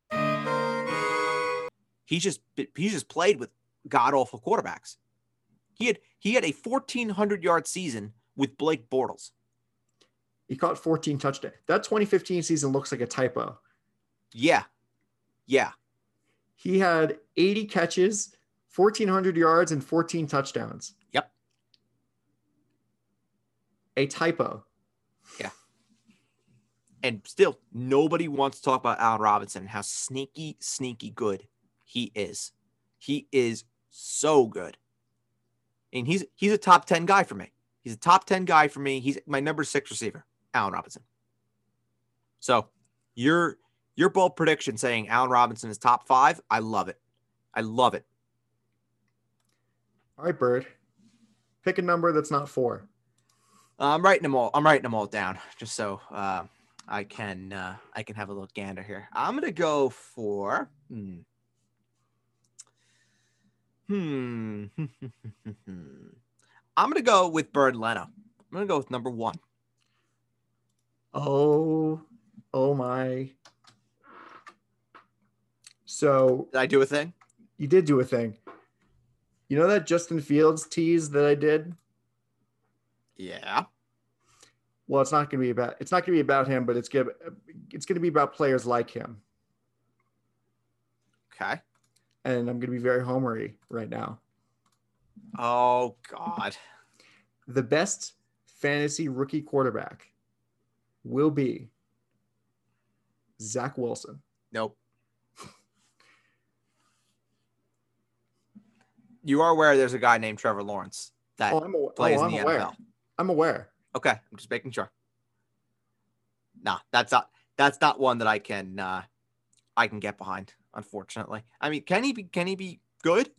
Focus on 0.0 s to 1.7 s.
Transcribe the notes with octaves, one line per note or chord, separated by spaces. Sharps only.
D3 A3 D#5
A#3 A#4 C5
D#3 G#4 B4 C#6